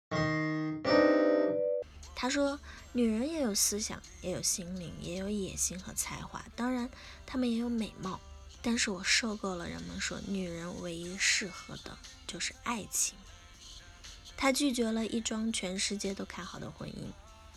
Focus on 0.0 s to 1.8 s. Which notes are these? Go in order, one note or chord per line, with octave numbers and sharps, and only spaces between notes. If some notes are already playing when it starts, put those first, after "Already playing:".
D#3 C6
C3 D4 D#4 B4 D5